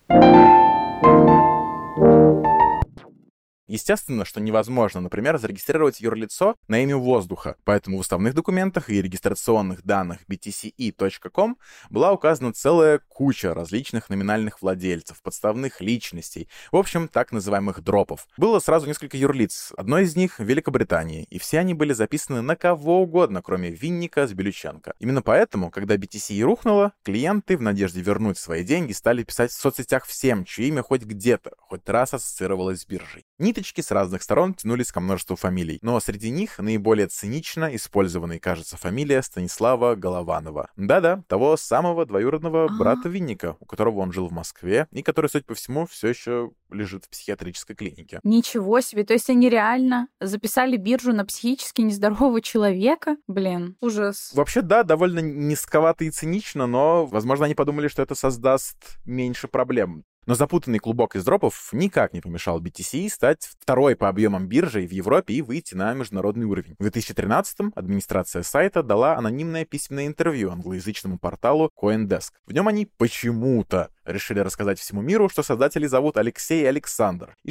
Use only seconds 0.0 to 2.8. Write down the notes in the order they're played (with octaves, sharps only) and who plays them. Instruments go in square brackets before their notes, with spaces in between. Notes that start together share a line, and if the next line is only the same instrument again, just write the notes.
[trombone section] A#2 F3 C4 D#4 [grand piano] F5
[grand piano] G5
A5
A5
[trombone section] F2 D#3 A#3 D#4 [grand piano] C6
[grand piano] A5
[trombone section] D#2 D#3 G3 A#3
[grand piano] A5
A#5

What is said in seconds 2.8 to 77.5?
Естественно, что невозможно, например, зарегистрировать юрлицо на имя воздуха, поэтому в уставных документах и регистрационных данных btce.com была указана целая куча различных номинальных владельцев, подставных личностей, в общем, так называемых дропов. Было сразу несколько юрлиц, одно из них Великобритании, и все они были записаны на кого угодно, кроме Винника с Белюченко. Именно поэтому, когда BTC рухнула, клиенты в надежде вернуть свои деньги стали писать в соцсетях всем, чье имя хоть где-то, хоть раз ассоциировалось с биржей. Ниточки с разных сторон тянулись ко множеству фамилий, но среди них наиболее цинично использованной, кажется, фамилия Станислава Голованова. Да-да, того самого двоюродного брата Винника, у которого он жил в Москве, и который, судя по всему, все еще лежит в психиатрической клинике. Ничего себе, то есть они реально записали биржу на психически нездорового человека? Блин, ужас. Вообще, да, довольно низковато и цинично, но, возможно, они подумали, что это создаст меньше проблем. Но запутанный клубок из дропов никак не помешал BTC стать второй по объемам биржей в Европе и выйти на международный уровень. В 2013-м администрация сайта дала анонимное письменное интервью англоязычному порталу CoinDesk. В нем они почему-то решили рассказать всему миру, что создатели зовут Алексей и Александр, и